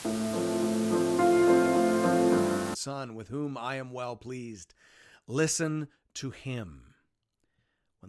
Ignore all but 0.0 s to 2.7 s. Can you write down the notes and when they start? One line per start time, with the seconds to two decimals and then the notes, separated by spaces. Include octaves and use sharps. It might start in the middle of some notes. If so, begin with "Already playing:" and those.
0.05 A2
0.33 F3 A3 C4
0.62 A2
0.90 F3 A3 C4
1.18 A2 F4
1.47 F3 A3 C4
1.75 A2
2.04 F3 A3 C4
2.32 G2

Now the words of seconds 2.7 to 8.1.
Son, with whom I am well pleased. Listen to him. When